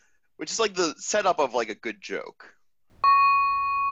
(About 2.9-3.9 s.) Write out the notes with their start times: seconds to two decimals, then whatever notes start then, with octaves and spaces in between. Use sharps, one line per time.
3.04 C#6